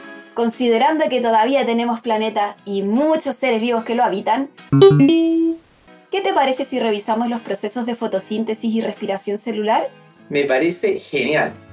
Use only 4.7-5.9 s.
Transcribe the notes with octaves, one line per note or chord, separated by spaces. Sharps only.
C#3
G4
D3
C#4
E4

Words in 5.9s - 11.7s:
¿qué te parece si revisamos los procesos de fotosíntesis y respiración celular? Me parece genial,